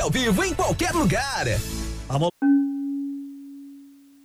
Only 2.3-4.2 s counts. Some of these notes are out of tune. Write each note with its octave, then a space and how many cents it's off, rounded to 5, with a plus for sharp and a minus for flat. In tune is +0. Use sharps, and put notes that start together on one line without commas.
C#4 +15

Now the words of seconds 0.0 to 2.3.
ao vivo em qualquer lugar. Vamos